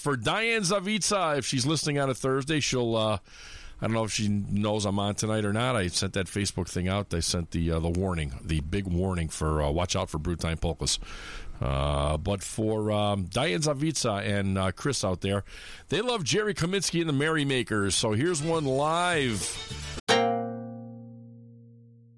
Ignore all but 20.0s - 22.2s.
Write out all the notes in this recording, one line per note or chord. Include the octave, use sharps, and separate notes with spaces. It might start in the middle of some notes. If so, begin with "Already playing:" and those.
A#2 A#3 C4 F#5 G5 A#5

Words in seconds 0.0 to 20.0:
For Diane Zavitsa, if she's listening on a Thursday, she'll. Uh, I don't know if she knows I'm on tonight or not. I sent that Facebook thing out. I sent the uh, the warning, the big warning for uh, watch out for Brew Time Polkas. Uh, but for um, Diane Zavitsa and uh, Chris out there, they love Jerry Kaminsky and the Merrymakers. So here's one live.